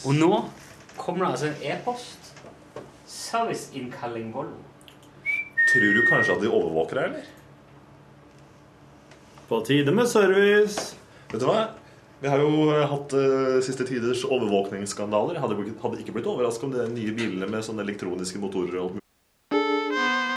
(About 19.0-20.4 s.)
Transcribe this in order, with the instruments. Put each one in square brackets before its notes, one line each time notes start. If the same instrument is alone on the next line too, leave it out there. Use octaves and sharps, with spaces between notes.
[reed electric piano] D4 G#4 [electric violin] A4
[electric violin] B3 C5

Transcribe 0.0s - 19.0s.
Og nå kommer det altså en e-post. Serviceinnkalling Volvo. Tror du kanskje at de overvåker deg, eller? På tide med service. Vet du hva? Vi har jo eh, hatt uh, siste tiders overvåkningsskandaler. Hadde, hadde ikke blitt overraska om de nye bilene med sånne elektroniske motorer og alt